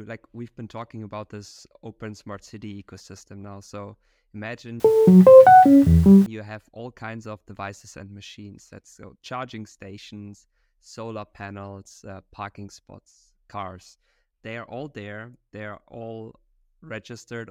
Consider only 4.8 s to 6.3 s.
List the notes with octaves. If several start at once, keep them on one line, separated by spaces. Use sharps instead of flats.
A4
F#3
C5
F#5
C#4
E2
G3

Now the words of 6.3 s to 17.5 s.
you have all kinds of devices and machines. That's so charging stations, solar panels, uh, parking spots, cars. They are all there. They are all registered